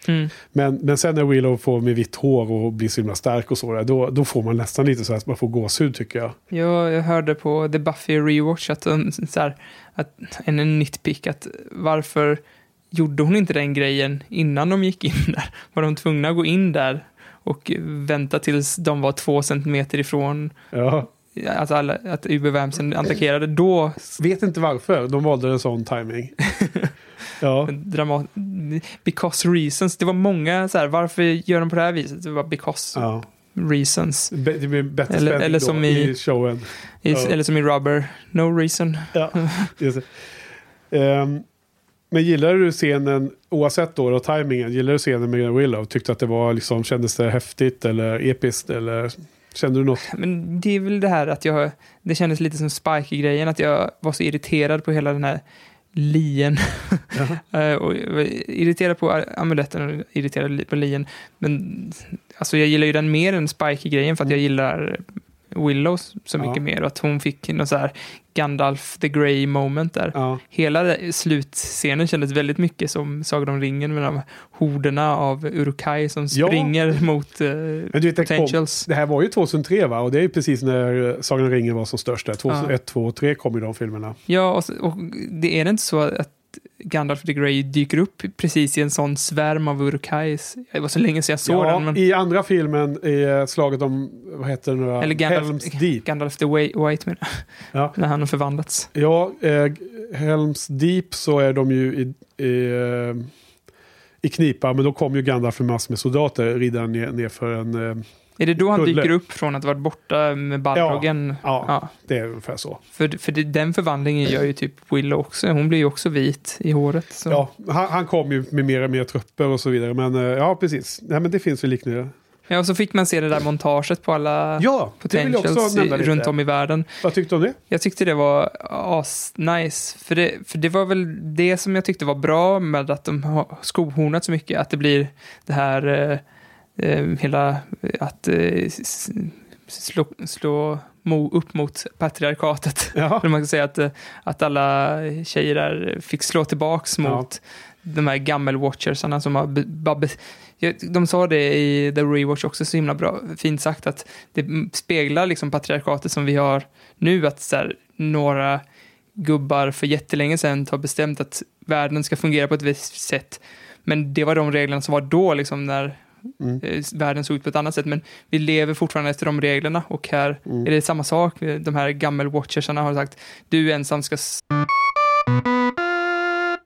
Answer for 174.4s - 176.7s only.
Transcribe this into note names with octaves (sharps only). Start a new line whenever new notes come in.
D3
C#6
D5
B2
B3
F4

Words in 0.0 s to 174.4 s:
mm. Men, men sen när Willow får med vitt hår och blir så himla stark och så då, då får man nästan lite så att man får gåshud tycker jag. Ja, jag hörde på The Buffy Rewatch att, så här, att en, en nitpick att varför gjorde hon inte den grejen innan de gick in där? Var de tvungna att gå in där och vänta tills de var två centimeter ifrån Ja. att, alla, att UB-vamsen attackerade? Då Vet inte varför de valde en sån timing. ja. dramat... Because reasons. Det var många så här, varför gör de på det här viset? Det var because ja. reasons. Be- Det blir bättre Eller- eller som i, i- showen. I, Ja. Eller som i Rubber, no reason. Ja. Ehm, men gillar du scenen, oavsett då, då tajmingen, gillar du scenen med Willow? Tyckte att det var liksom, kändes det häftigt eller episkt eller kände du något? Men det är väl det här att jag, det kändes lite som Spike-grejen, att jag var så irriterad på hela den här lien. Eh, och irriterad på amuletten och irriterad på lien. Men alltså jag gillar ju den mer än Spike-grejen för att jag gillar Willow så mycket Ja. mer. Och att hon fick någon så här Gandalf the Grey moment där. Ja, Hela slutscenen kändes väldigt mycket som Sagan om ringen med de horderna av Urukai som Ja. springer mot uh, Men du vet, kom, potentials. det här var ju 2003 va? Och det är ju precis när eh, Sagan om ringen var som störst. där. 2001, Ja. 2 och 3 kom ju de filmerna. Ja, och, och det är det inte så att Gandalf the Grey dyker upp precis i en sån svärm av Urukais. Det var så länge sedan jag såg ja, den. Men, I andra filmen i eh, slaget om, vad heter det nu eller Gandalf, Helms Deep. Gandalf the Wa- White, men, Ja. när han har förvandlats. Ja, eh, Helms Deep så är de ju i, i, eh, i knipa, men då kommer ju Gandalf med massor med soldater ridande ner, ner för en... Eh, Är det då han Kulle. dyker upp från att ha varit borta med Balrogen? ja, Ja. det är ungefär så. För, för det, den förvandlingen gör ju typ Willow också. Hon blir ju också vit i håret. Så. Ja, han, han kom ju med mer och mer trupper och så vidare, men eh, ja, precis. Nej, men det finns ju liknande. Ja, och så fick man se det där montaget på alla Ja, potentials i, runt om i världen. Vad tyckte du om det? Jag tyckte det var as-nice. För det, för det var väl det som jag tyckte var bra med att de har skohornat så mycket. Att det blir det här eh, hela att eh, slå, slå mo, upp mot patriarkatet. Ja. Man kan säga att, eh, att alla tjejer där fick slå tillbaks Ja. mot de här gammel-watchersarna som har... De sa det i The Rewatch också så himla bra, fint sagt, att det speglar liksom patriarkatet som vi har nu, att så här, några gubbar för jättelänge sedan har bestämt att världen ska fungera på ett visst sätt. Men det var de reglerna som var då, liksom, när Mm. eh, världen såg ut på ett annat sätt. Men vi lever fortfarande efter de reglerna och här Mm. är det samma sak. De här gammel-watchersarna har sagt du ensam ska